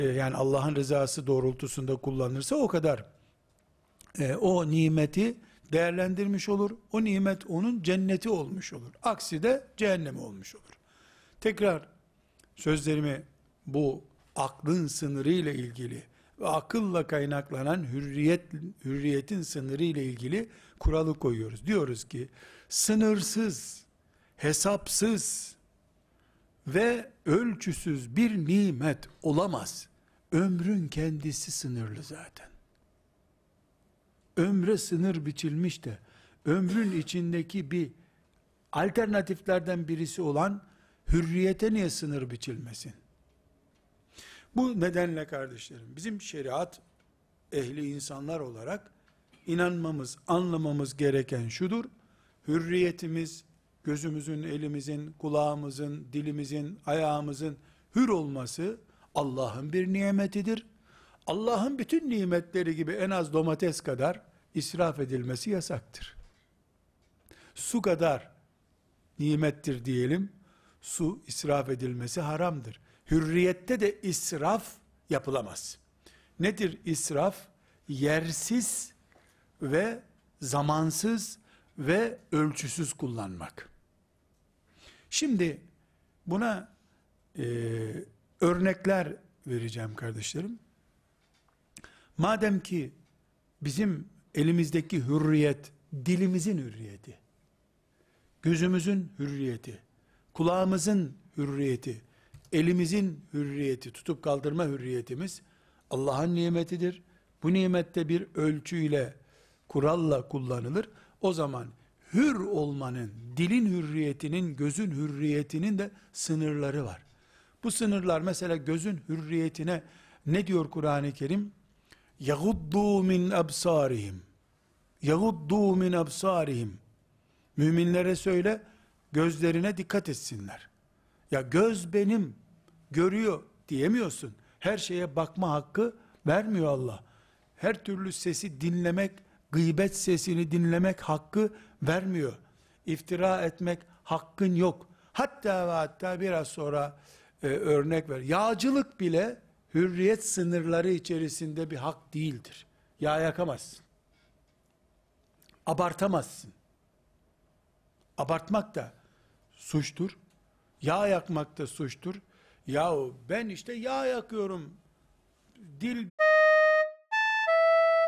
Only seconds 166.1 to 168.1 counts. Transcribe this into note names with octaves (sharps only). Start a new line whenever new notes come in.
D#5
A5
E5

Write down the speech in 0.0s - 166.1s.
yani Allah'ın rızası doğrultusunda kullanırsa o kadar e, o nimeti değerlendirmiş olur. O nimet onun cenneti olmuş olur. Aksi de cehennemi olmuş olur. Tekrar sözlerimi bu aklın sınırı ile ilgili ve akılla kaynaklanan hürriyet hürriyetin sınırı ile ilgili kuralı koyuyoruz. Diyoruz ki sınırsız, hesapsız ve ölçüsüz bir nimet olamaz. Ömrün kendisi sınırlı zaten. Ömre sınır biçilmiş de ömrün içindeki bir alternatiflerden birisi olan hürriyete niye sınır biçilmesin? Bu nedenle kardeşlerim bizim şeriat ehli insanlar olarak inanmamız, anlamamız gereken şudur. Hürriyetimiz, gözümüzün, elimizin, kulağımızın, dilimizin, ayağımızın hür olması Allah'ın bir nimetidir. Allah'ın bütün nimetleri gibi en az domates kadar israf edilmesi yasaktır. Su kadar nimettir diyelim, su israf edilmesi haramdır. Hürriyette de israf yapılamaz. Nedir israf? Yersiz ve zamansız ve ölçüsüz kullanmak. Şimdi buna e, örnekler vereceğim kardeşlerim. Madem ki bizim elimizdeki hürriyet dilimizin hürriyeti, gözümüzün hürriyeti, kulağımızın hürriyeti, elimizin hürriyeti, tutup kaldırma hürriyetimiz Allah'ın nimetidir. Bu nimette bir ölçüyle kuralla kullanılır. O zaman hür olmanın, dilin hürriyetinin, gözün hürriyetinin de sınırları var. Bu sınırlar mesela gözün hürriyetine ne diyor Kur'an-ı Kerim? يَغُدُّوا مِنْ أَبْصَارِهِمْ يَغُدُّوا مِنْ أَبْصَارِهِمْ Müminlere söyle, gözlerine dikkat etsinler. Ya göz benim, görüyor diyemiyorsun. Her şeye bakma hakkı vermiyor Allah. Her türlü sesi dinlemek, gıybet sesini dinlemek hakkı vermiyor. İftira etmek hakkın yok. Hatta ve hatta biraz sonra e, örnek ver. Yağcılık bile hürriyet sınırları içerisinde bir hak değildir. Yağ yakamazsın. Abartamazsın. Abartmak da suçtur. Yağ yakmak da suçtur. Yahu ben işte yağ yakıyorum. Dil